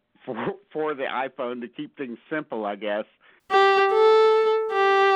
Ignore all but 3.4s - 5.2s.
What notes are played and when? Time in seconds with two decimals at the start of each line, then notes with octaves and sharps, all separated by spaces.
3.51 G4
3.93 A4
4.72 G4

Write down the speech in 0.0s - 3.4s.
for for the iPhone to keep things simple, I guess,